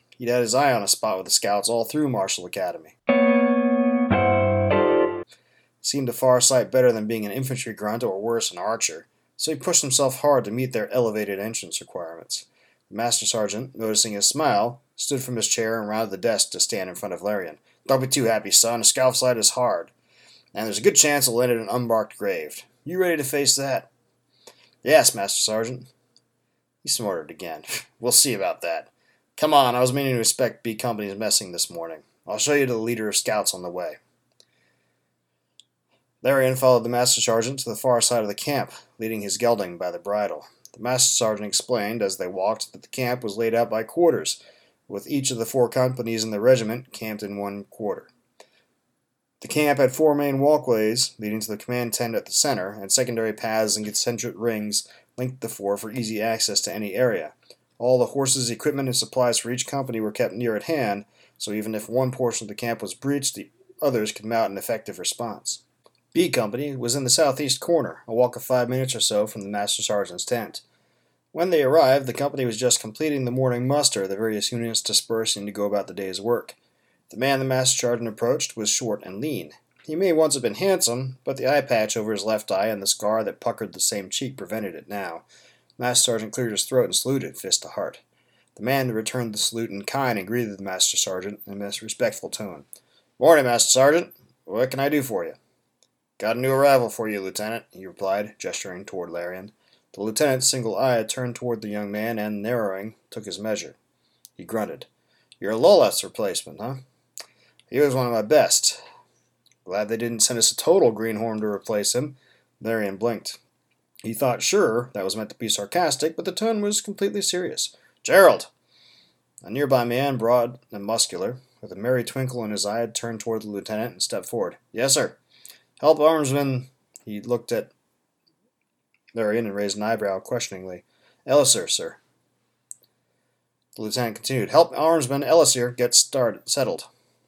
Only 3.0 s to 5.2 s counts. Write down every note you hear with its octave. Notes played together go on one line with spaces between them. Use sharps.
A#3 B3 C#5
G2 E4 G4 C5 F#5
D#4 F4 G4 A4 C5 D5